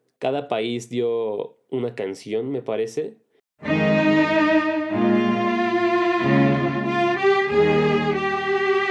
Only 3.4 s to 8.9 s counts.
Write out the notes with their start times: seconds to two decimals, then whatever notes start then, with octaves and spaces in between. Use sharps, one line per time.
3.64 F2 D#3 G#3 D#4
4.93 A#2 G#3 F4
6.22 D#2 C#3 G#3
6.86 F4
7.18 G4
7.50 D#2 D#3 G3 G#4
8.15 G4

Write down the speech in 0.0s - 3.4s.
Cada país dio una canción, me parece.